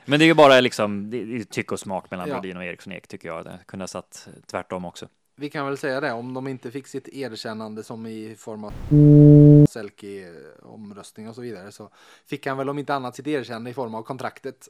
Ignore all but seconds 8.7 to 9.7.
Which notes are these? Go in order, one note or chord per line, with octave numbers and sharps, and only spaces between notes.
D3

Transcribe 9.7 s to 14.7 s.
Selke-omröstning och så vidare så fick han väl om inte annat sitt erkännande i form av kontraktet.